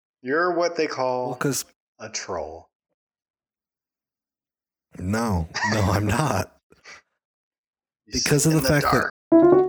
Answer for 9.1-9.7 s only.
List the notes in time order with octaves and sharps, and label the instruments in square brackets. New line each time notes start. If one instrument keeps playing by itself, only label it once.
[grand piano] E4
F4
F#4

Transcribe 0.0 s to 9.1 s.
You're what they call Well, a troll. no, no, I'm not. Because of the in fact dark.